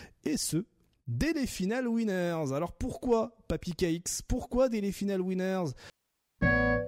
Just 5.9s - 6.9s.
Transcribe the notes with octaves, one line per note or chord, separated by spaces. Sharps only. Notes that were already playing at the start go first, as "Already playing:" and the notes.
A1 B3 B4 C#5 D5